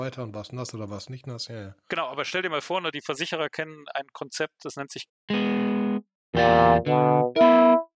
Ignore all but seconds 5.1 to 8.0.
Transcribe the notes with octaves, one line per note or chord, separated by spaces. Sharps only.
G#3 B3
E2 A#2 G4 D5
B2 D3
B3 E4 A#4